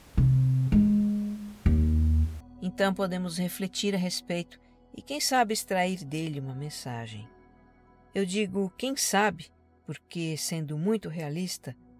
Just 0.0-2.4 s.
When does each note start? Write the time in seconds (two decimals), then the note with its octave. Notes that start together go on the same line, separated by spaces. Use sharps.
0.17 C3
0.72 G#3
1.66 D#2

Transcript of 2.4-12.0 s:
então podemos refletir a respeito e, quem sabe, extrair dele uma mensagem. Eu digo quem sabe, porque, sendo muito realista,